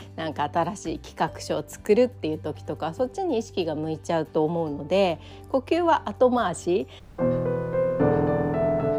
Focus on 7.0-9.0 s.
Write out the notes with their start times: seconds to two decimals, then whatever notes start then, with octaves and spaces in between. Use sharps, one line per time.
7.18 E2 B2 C5
7.45 B4
7.73 C5
8.00 E1 E2 D3 D5
8.27 D5
8.54 E5
8.80 D3 E5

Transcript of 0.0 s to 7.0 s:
なんか新しい企画書を作るっていう時とかそっちに意識が向いちゃうと思うので呼吸は後回し。